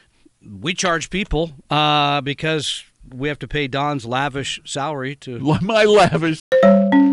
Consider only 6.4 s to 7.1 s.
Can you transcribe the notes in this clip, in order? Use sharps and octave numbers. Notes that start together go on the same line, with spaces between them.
C5
G3 C#5
C#4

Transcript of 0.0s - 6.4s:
We charge people uh, because we have to pay Don's lavish salary to My lavish